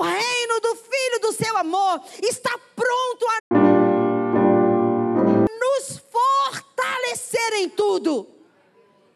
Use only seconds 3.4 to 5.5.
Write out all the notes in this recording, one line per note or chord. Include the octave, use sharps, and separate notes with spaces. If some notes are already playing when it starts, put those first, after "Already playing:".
A#2 G3 D4
A#2 G3 D4
A2 G3 C4 D#4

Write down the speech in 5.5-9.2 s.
nos fortalecer em tudo